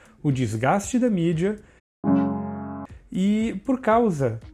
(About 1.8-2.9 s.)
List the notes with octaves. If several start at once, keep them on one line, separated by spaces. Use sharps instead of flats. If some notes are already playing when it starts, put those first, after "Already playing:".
F#2 C#3 G#3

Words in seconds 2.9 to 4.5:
e por causa